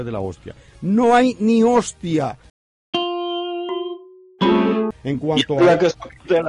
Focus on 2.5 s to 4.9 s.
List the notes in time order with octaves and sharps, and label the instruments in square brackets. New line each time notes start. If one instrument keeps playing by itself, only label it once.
[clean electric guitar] F4
[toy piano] F#4
[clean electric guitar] G3 C4 C#4 [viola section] A3 G#4 [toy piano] F4 B5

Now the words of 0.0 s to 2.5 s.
de la hostia. No hay ni hostia